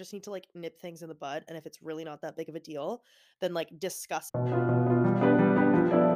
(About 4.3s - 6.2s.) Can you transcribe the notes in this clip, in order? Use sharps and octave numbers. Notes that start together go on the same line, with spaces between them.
B2
B3 F4
B2
B3 F4
G3
B3 D4 G4 B4
G3
B3 D4 G4 B4
F3
B3 E4 A4 D5